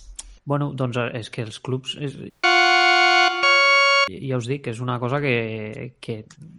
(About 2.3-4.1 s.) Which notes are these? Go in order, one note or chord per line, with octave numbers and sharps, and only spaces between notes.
F4 F#5 C#6
C#5 C#6 F6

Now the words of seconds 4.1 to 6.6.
ja us dic, és una cosa que, que